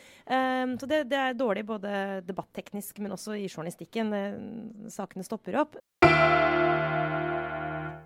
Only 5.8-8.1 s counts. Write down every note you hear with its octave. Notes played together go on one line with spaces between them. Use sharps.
D#2 F4 E5 E6 D7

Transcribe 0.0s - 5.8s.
Um, så det, det, er dårlig både debatteknisk, men også i journalistikken. Eh, sakene stopper opp.